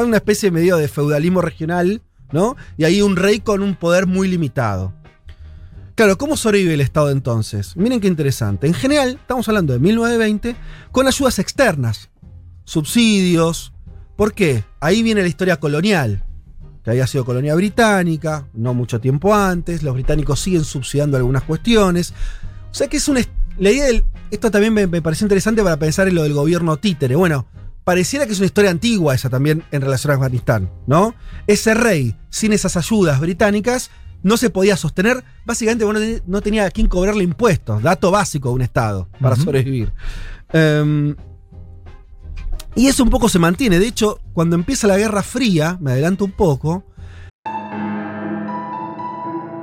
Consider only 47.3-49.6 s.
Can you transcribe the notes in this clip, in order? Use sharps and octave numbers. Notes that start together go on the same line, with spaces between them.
G#1 A5
G#2 E3
G#1
G#2 E3
B1 B5
A2 E3 A5
B1 B5
A2 E3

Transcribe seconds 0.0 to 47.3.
Una especie medio de feudalismo regional, ¿no? Y ahí un rey con un poder muy limitado. Claro, ¿cómo sobrevive el Estado entonces? Miren qué interesante. En general, estamos hablando de 1920, con ayudas externas, subsidios. ¿Por qué? Ahí viene la historia colonial, que había sido colonia británica, no mucho tiempo antes, los británicos siguen subsidiando algunas cuestiones. O sea que es una... La idea del... Esto también me, me pareció interesante para pensar en lo del gobierno títere. Bueno, pareciera que es una historia antigua esa también en relación a Afganistán, ¿no? Ese rey, sin esas ayudas británicas, no se podía sostener. Básicamente bueno, no tenía a quién cobrarle impuestos, dato básico de un Estado para sobrevivir. Em, y eso un poco se mantiene. De hecho, cuando empieza la Guerra Fría, me adelanto un poco,